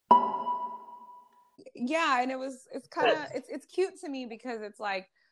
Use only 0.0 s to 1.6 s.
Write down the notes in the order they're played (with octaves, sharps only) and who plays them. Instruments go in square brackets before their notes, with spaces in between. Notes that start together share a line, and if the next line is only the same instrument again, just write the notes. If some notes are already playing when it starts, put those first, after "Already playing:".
[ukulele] B5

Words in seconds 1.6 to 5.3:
yeah, and it was, it's kind of, it's, it's cute to me because it's like,